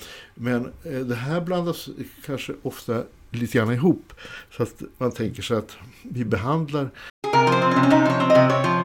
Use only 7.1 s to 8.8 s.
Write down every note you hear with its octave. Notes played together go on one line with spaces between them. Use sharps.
G#4
C3 A#4
F3
C5
C4
C#4
C3
C#4
C3 D#4
F3 C#5
C4
D#5
C3
C3 C#5
F3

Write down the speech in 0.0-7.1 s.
Men eh, det här blandas kanske ofta lite grann ihop. Så att man tänker sig att vi behandlar